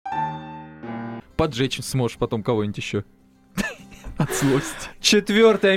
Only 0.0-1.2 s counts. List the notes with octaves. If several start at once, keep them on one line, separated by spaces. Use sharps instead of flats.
G5
D#2 D#3 A5
C2 A#2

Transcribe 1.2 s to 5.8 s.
поджечь сможешь потом кого-нибудь еще. От злости. Четвертое